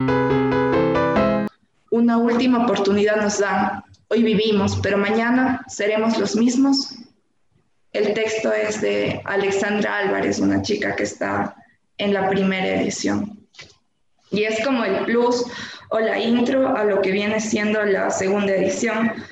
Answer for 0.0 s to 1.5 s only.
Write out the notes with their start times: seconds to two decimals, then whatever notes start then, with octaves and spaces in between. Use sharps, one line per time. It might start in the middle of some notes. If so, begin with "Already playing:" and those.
Already playing: C3
0.08 G#4 B4
0.30 C3 G#4
0.51 G#4 B4
0.72 E3 A4 C5
0.95 B4 D5
1.16 G#3 C5 E5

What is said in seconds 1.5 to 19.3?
Una última oportunidad nos dan, hoy vivimos, pero mañana seremos los mismos. El texto es de Alexandra Álvarez, una chica que está en la primera edición. Y es como el plus o la intro a lo que viene siendo la segunda edición,